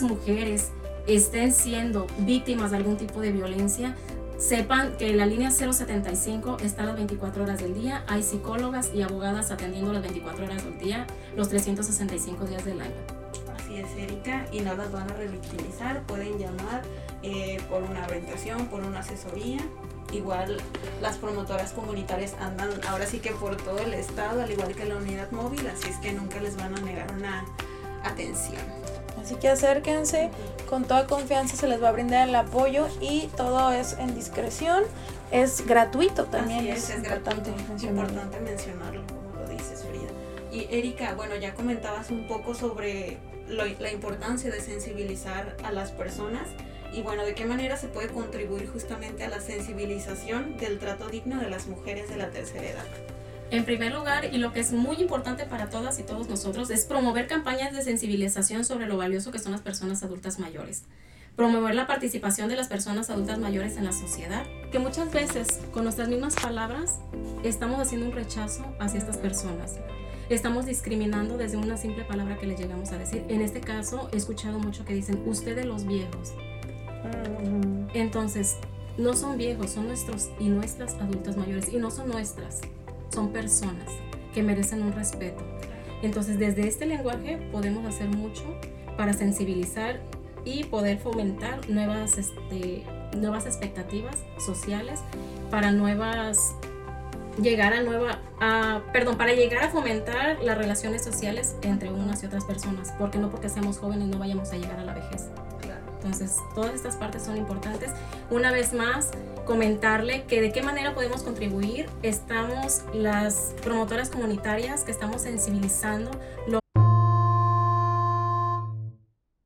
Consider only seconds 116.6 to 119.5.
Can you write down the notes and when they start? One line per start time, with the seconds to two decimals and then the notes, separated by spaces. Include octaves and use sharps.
116.76 A2 F4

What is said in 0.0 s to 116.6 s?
mujeres estén siendo víctimas de algún tipo de violencia, sepan que la línea 075 está las 24 horas del día. Hay psicólogas y abogadas atendiendo las 24 horas del día, los 365 días del año. Así es, Erika, y no las van a revictimizar. Pueden llamar eh, por una orientación, por una asesoría. Igual las promotoras comunitarias andan ahora sí que por todo el estado, al igual que la unidad móvil, así es que nunca les van a negar una atención. Así que acérquense, con toda confianza se les va a brindar el apoyo y todo es en discreción, es gratuito también. es, es, importante, importante mencionarlo, como lo dices Frida. Y Erika, bueno, ya comentabas un poco sobre la importancia de sensibilizar a las personas y bueno, de qué manera se puede contribuir justamente a la sensibilización del trato digno de las mujeres de la tercera edad. En primer lugar, y lo que es muy importante para todas y todos nosotros, es promover campañas de sensibilización sobre lo valioso que son las personas adultas mayores. Promover la participación de las personas adultas mayores en la sociedad, que muchas veces con nuestras mismas palabras estamos haciendo un rechazo hacia estas personas. Estamos discriminando desde una simple palabra que le llegamos a decir. En este caso, he escuchado mucho que dicen, ustedes los viejos. Entonces, no son viejos, son nuestros y nuestras adultas mayores, y no son nuestras son personas que merecen un respeto. Entonces, desde este lenguaje podemos hacer mucho para sensibilizar y poder fomentar nuevas, este, nuevas expectativas sociales para nuevas llegar a nueva a, perdón para llegar a fomentar las relaciones sociales entre unas y otras personas porque no porque seamos jóvenes no vayamos a llegar a la vejez entonces, todas estas partes son importantes. Una vez más, comentarle que de qué manera podemos contribuir. Estamos las promotoras comunitarias que estamos sensibilizando lo